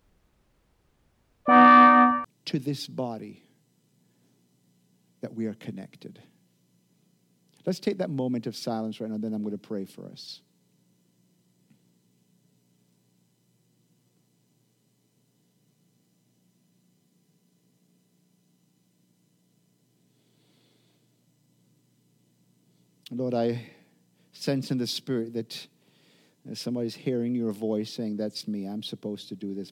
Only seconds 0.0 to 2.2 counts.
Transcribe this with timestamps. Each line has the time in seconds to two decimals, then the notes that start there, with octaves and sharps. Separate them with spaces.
1.48 B3 D#4 D5 F#5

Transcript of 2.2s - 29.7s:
to this body that we are connected. Let's take that moment of silence right now, and then I'm going to pray for us. Lord, I sense in the spirit that uh, somebody's hearing your voice saying, That's me, I'm supposed to do this.